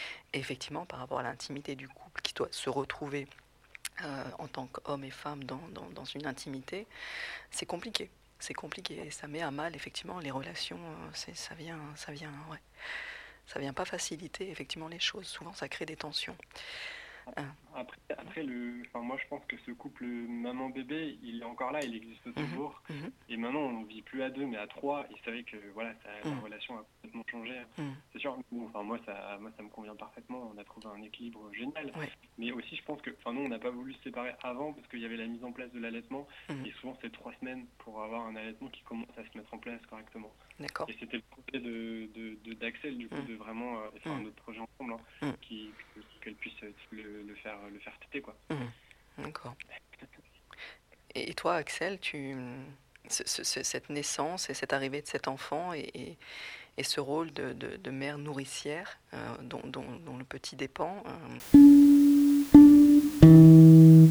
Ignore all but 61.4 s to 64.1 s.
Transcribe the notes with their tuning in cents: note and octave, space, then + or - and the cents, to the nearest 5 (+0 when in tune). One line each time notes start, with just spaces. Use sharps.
D4 -45
D4 -10
E3 -45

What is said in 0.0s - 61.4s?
Et effectivement, par rapport à l'intimité du couple qui doit se retrouver en tant qu'homme et femme dans, dans- une intimité, c'est compliqué. C'est compliqué et ça met à mal effectivement les relations. ça vient, ça vient, ouais. Ça vient pas faciliter effectivement les choses. Souvent, ça crée des tensions. Après, après le, enfin, moi je pense que ce couple maman-bébé, il est encore là, il existe toujours. Mhm. Et maintenant, on vit plus à deux, mais à trois. Et c'est vrai que voilà, ça, la Mhm. relation a complètement changé. Mhm. C'est sûr. Bon, enfin, moi, ça, moi, ça me convient parfaitement. On a trouvé un équilibre génial. Ouais. Mais aussi, je pense que, enfin, nous, on n'a pas voulu se séparer avant parce qu'il y avait la mise en place de l'allaitement. Mhm. Et souvent, c'est trois semaines pour avoir un allaitement qui commence à se mettre en place correctement. D'accord. Et c'était le projet de, de, de- d'Axel, du coup, Mhm. de vraiment, euh, Mhm. notre projet ensemble, hein, Mhm. qu'elle puisse euh, le, faire, le faire téter, quoi. D'accord. Et toi, Axel, tu, ce- ce- ce- cette naissance et cette arrivée de cet enfant et, et- ce rôle de, de- mère nourricière euh, dont, dont- le petit dépend euh,